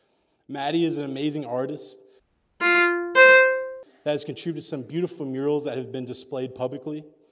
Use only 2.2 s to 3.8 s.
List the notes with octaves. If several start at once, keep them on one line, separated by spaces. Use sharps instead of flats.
F4
C5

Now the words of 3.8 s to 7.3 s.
that has contributed some beautiful murals that have been displayed publicly.